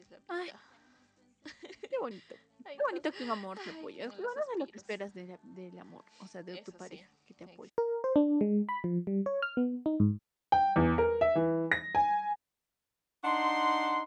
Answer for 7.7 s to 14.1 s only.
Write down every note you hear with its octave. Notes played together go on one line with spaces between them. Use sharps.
A#4
C5
D4
G#3
B5
F3
G3
C#5
F6
B3
D#4
G#2
G5
E2
A#4
E5
E3
A#6
G#5
D4 D#4 F#5 C6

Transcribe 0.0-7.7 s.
es la vida. Qué bonito. Qué bonito que un amor te apoye. Es lo que esperas del amor, o sea, de tu pareja que te apoye.